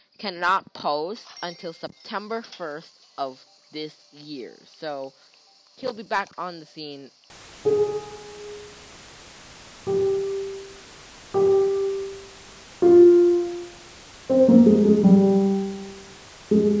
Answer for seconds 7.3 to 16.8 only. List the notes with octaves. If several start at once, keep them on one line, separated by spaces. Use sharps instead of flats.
G#4
G4
G4
F4
C4
A#3
G#3
G#3
G3
G#3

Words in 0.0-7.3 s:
cannot post until September 1st of this year. So he'll be back on the scene